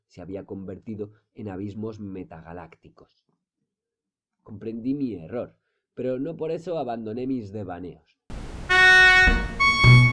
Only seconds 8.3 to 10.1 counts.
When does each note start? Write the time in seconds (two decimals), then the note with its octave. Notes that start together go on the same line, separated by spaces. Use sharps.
8.70 F#4
9.27 A#3
9.60 C#6
9.84 B2